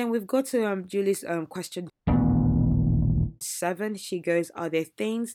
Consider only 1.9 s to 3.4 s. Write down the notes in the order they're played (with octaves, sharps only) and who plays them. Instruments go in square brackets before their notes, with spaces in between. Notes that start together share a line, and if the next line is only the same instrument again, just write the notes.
[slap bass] D#1 A1 D2 B3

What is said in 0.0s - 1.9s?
then we've got to um, Julie's um, question